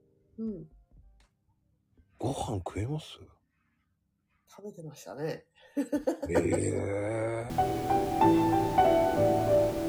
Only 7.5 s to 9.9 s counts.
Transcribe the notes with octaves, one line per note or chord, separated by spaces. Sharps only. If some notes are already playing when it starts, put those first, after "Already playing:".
Already playing: E2 B2
F#5
G5
A2 E3 A5
G5
F#5
E5
A2 E3 D5
D5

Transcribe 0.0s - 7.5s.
うん。ご飯食えます？食べてましたね。へえ。